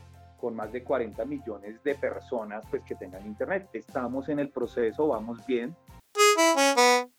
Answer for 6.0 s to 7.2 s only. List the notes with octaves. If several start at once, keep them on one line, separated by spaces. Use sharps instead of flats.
G#4
E4
C#4
B3